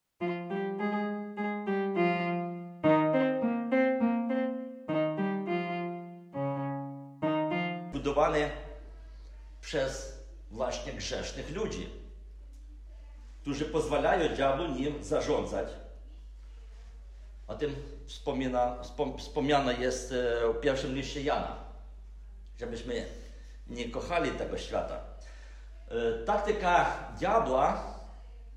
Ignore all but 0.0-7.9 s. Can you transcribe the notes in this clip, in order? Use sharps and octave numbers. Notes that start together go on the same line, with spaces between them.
F3 F4
G3 G4
G#3 G#4
G#3 G#4
G3 G4
F3 F4
D#3 D#4
C4
A#3
C4
A#3
C4
D#3 D#4
G3 G4
F3 F4
C#3 C#4
D#3 D#4
F3 F4